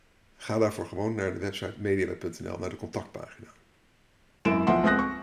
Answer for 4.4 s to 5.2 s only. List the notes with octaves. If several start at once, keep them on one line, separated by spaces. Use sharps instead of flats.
G#1 F#2 E4 D7 E7
B1 F3 E5 F#5 C6
C#2 C4 D#6 F#6 A#6
C#6